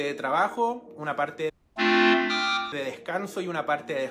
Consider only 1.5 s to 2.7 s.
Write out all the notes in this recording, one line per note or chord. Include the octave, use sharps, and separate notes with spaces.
A3 C4 D4 F4
G5 D6 D#6 F6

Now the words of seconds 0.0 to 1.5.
de trabajo, una parte